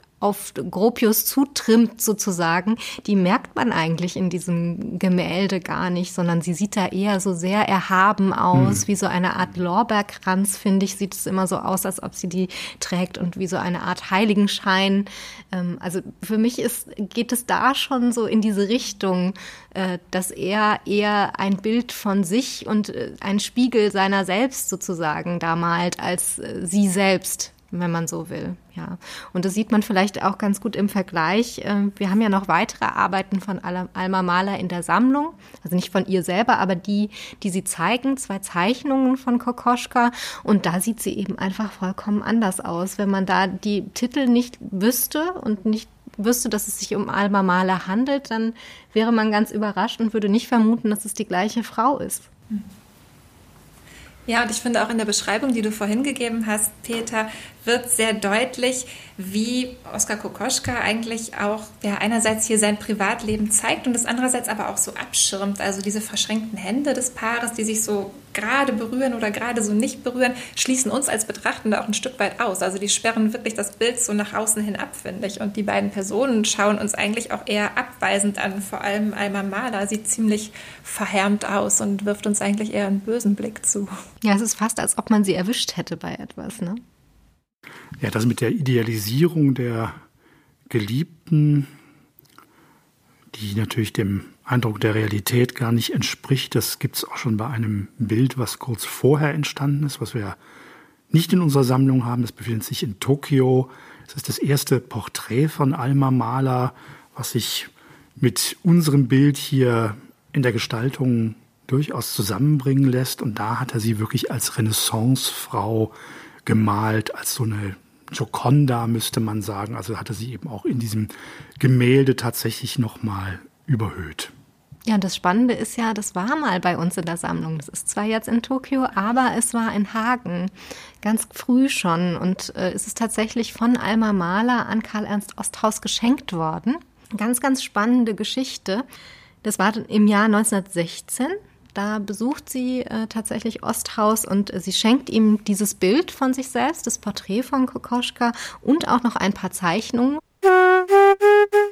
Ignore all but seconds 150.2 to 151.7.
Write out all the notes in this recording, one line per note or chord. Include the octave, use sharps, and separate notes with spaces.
G4
F#4
G4
G#4
G#4